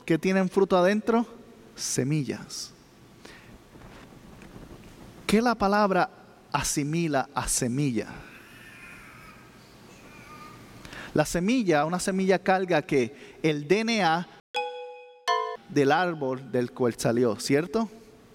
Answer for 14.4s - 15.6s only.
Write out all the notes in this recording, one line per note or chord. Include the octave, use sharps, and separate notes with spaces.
B4 G#5
A4 B4 F5 B5 C6 A6